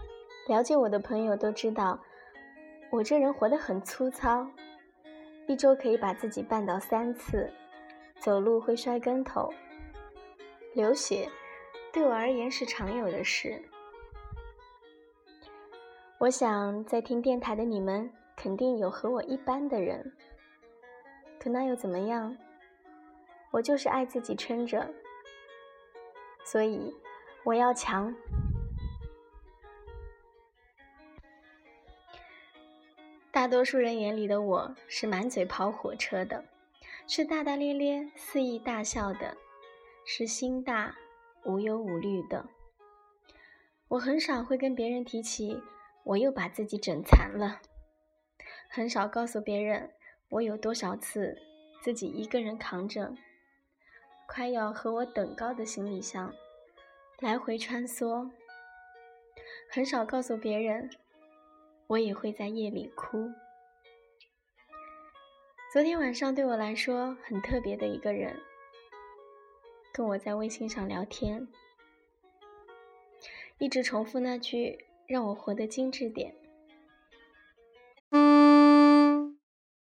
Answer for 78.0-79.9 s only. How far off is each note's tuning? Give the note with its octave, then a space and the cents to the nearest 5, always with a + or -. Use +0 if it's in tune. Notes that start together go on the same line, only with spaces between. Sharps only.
D4 -10